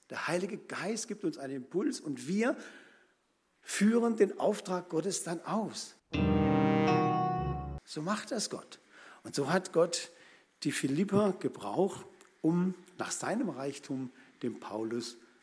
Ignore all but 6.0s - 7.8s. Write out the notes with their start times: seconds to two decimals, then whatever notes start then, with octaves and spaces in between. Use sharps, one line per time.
6.14 E2 G2 B2 D3 D#3 F3 G3
6.45 C#4
6.88 C3 E3 F4 F#4
7.37 C#2